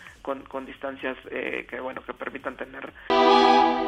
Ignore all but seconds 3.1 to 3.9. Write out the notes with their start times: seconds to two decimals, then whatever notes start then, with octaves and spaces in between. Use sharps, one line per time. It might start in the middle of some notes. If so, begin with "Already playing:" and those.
Already playing: B3 E4 G4
3.29 G#5